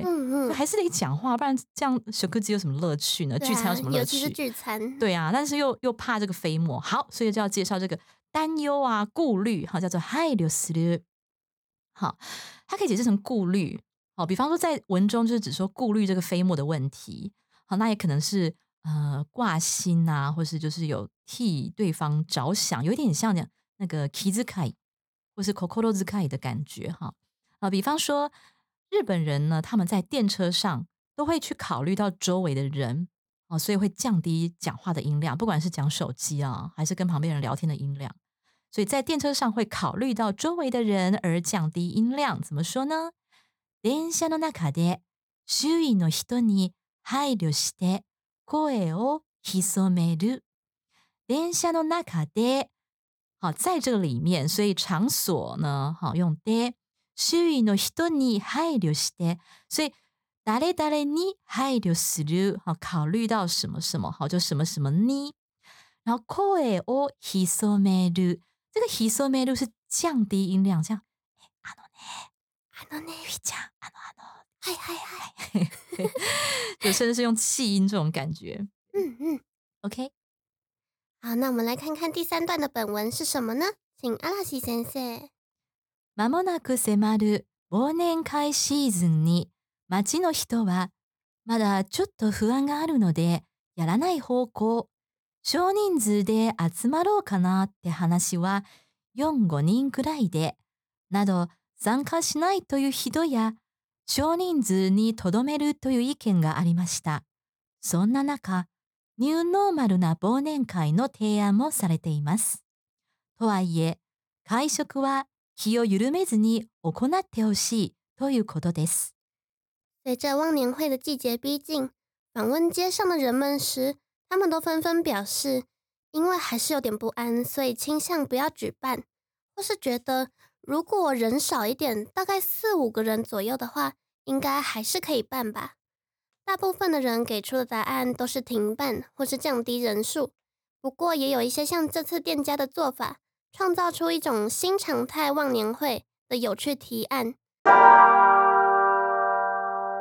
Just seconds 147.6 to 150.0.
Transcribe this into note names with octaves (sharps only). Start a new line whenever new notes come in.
G3 A#3 G4 A#4